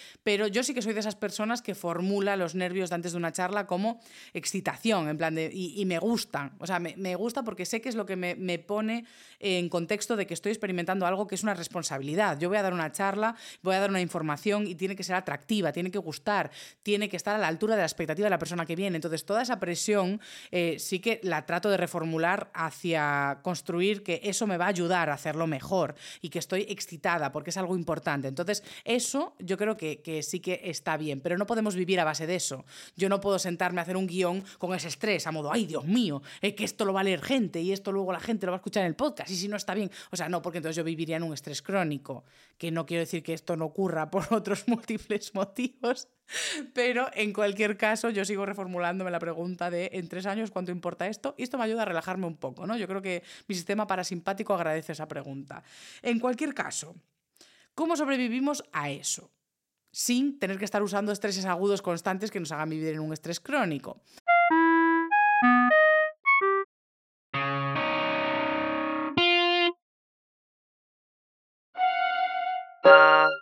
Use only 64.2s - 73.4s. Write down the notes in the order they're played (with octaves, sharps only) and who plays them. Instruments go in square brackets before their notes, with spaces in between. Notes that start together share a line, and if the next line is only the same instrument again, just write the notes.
[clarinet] F5
E4
G#5
B3
D#5
C#6
G4
[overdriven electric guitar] C#3
C#4 D#4
[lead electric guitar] F4
[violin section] F5 F#5
[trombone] D#3 [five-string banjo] G4 C#5 [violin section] F6